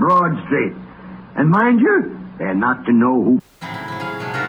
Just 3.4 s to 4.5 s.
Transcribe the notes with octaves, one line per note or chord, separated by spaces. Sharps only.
A2 C#3 F#3 C4 E4
E4
F#3 E4
G#4 C#5 F5
C3 F#3 G#3 A3
F4 F#4 A4 A#4 E5 F#5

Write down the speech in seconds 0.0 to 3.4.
Broad Street. And mind you, they're not to know who